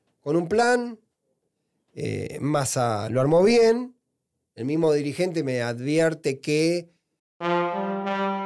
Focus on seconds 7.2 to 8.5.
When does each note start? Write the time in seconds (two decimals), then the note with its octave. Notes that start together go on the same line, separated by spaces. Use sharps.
7.41 F3
7.73 G3
8.05 G3